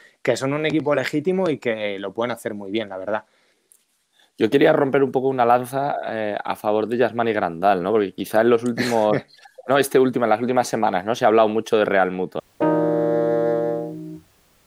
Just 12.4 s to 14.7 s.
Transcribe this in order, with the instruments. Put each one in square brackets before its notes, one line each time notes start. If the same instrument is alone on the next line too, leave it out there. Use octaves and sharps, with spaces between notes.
[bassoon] A#2 [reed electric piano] E3 D#4 F#4